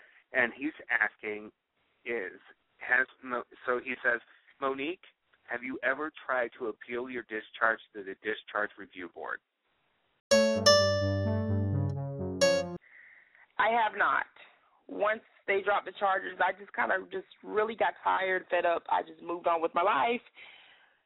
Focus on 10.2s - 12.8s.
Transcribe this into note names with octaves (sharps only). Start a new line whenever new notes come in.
A3 C#5
G2
D5
G2
G2
A3
G2
C#3
C#3
F#2
F3 C#5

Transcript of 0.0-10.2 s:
and he's asking, is has so he says, Monique, have you ever tried to appeal your discharge to the discharge review board?